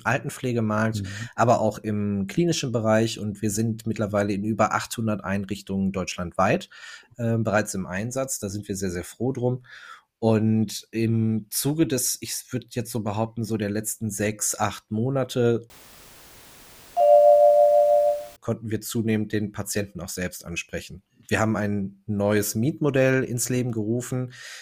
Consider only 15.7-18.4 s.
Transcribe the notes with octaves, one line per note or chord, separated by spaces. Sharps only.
D5 F5